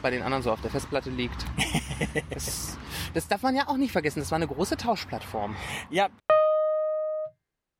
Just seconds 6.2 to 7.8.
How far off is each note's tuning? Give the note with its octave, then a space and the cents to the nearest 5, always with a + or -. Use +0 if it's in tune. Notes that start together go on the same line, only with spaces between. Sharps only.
D#5 -5